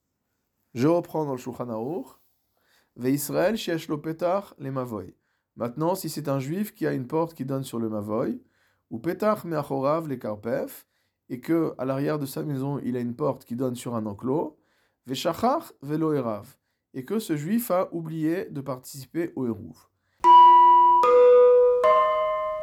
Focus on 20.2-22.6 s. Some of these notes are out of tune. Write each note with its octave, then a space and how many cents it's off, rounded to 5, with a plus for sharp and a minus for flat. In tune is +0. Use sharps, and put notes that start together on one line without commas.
F4 +0 B5 -10
B4 +0 D#6 -25
D#5 +0 C6 +0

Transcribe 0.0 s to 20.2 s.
Je reprends dans le Shulchan Aruch. Petar le mavoy. Maintenant, si c'est un juif qui a une porte qui donne sur le mavoy, ou petar meachorav le karpef, et que à l'arrière de sa maison il a une porte qui donne sur un enclos, ve shachar velo et que ce juif a oublié de participer au eruv.